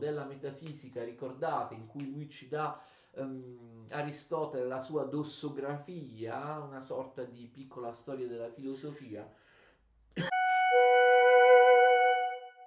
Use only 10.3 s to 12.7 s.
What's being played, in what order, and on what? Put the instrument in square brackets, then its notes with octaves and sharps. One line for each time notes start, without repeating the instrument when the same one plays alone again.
[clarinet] F#5
[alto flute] B4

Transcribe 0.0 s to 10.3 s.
della metafisica, ricordate, in cui lui ci dà um, Aristotele la sua dossografia, una sorta di piccola storia della filosofia.